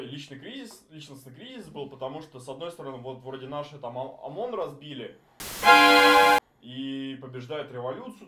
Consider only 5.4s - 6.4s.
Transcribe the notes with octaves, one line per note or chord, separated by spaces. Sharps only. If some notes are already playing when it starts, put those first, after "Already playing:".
D4 B4 F5 G5 G#5 C6